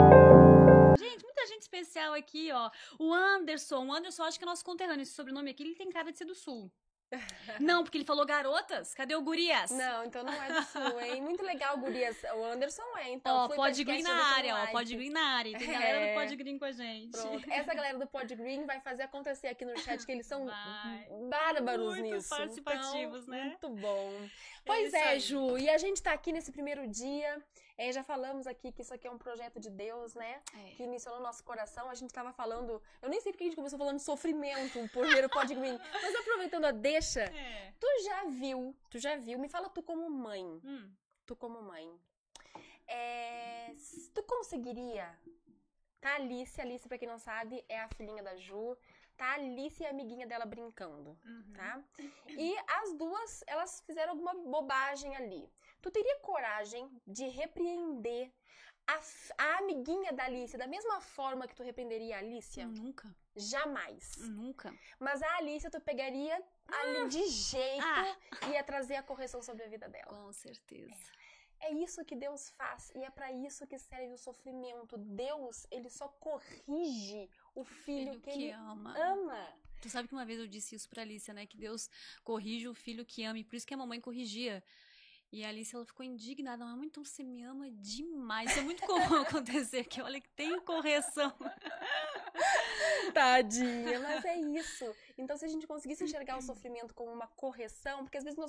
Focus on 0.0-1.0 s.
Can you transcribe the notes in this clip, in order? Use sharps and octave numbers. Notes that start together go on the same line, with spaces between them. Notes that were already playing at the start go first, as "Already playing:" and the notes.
Already playing: F2 D3 G3 F#5 G#5
C5
F2 D3 G3 C5
C5